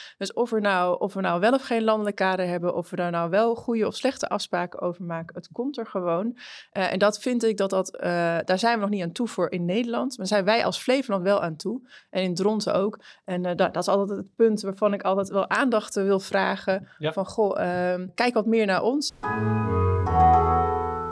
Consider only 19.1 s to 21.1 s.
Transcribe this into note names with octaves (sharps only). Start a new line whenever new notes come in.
A2 G#4 B4
F#2
E2 F#4 A4
G#4 B4
F#4 A4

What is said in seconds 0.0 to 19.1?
Dus of, er nou, of we nou wel of geen landelijk kader hebben, of we daar nou wel goede of slechte afspraken over maken, het komt er gewoon. Uh, en dat vind ik dat dat, uh, daar zijn we nog niet aan toe voor in Nederland, maar zijn wij als Flevoland wel aan toe. En in Dronten ook. En uh, dat, dat, is altijd het punt waarvan ik altijd wel aandacht wil vragen. Ja. Van goh, ehm, kijk wat meer naar ons.